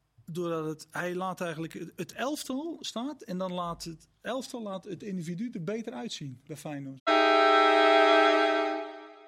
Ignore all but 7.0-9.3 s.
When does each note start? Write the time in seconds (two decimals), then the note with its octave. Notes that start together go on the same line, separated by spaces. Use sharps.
7.07 D#4 G4 G#4 E5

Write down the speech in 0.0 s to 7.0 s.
doordat het, hij laat eigenlijk het, elftal staat en dan laat het elftal laat het individu er beter uitzien bij Feyenoord.